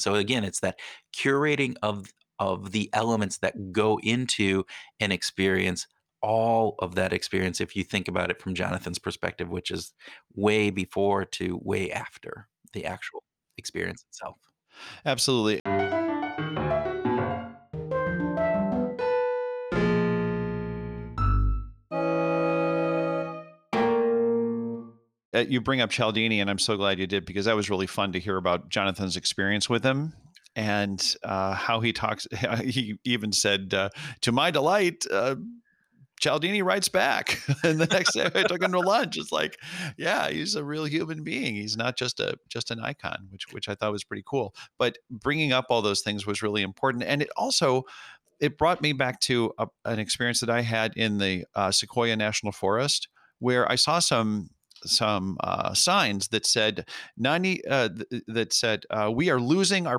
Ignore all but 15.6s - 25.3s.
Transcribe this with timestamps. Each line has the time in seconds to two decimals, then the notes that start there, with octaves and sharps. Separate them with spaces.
15.66 G2
15.79 F#5
15.92 E4
16.08 D4
16.22 F#5
16.38 D#3
16.57 D2
16.71 E5
16.85 F#4
17.05 B2
17.17 F#1
17.31 F5
17.73 D#3
17.91 C5
18.07 F3
18.20 D4
18.37 E5
18.54 G3
18.72 B3
18.99 B4 A5
19.72 B1 A#2 F3 G#3
21.18 G1 E6
21.92 E3 C#4 D#5
23.73 A#2 A3 A#3 G5